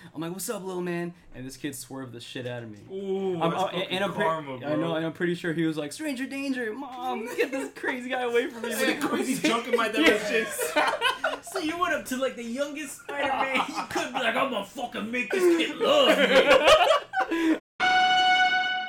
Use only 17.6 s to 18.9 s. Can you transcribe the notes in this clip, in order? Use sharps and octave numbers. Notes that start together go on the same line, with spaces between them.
F#5 F#6